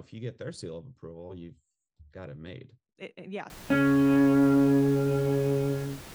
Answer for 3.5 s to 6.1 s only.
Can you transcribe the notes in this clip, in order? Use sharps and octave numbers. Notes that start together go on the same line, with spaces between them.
C#3 C#4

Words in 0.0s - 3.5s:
if you get their seal of approval you've got it made. It, yeah